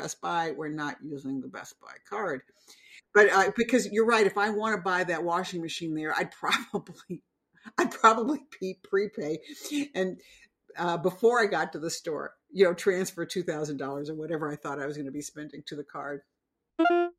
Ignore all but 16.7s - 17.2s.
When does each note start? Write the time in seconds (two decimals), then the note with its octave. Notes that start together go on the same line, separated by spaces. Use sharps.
16.79 E4
16.84 F5
16.90 F4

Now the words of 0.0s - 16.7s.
Best Buy. We're not using the Best Buy card, but uh, because you're right, if I want to buy that washing machine there, I'd probably, I'd probably be prepay, and uh, before I got to the store, you know, transfer $2,000 or whatever I thought I was going to be spending to the card.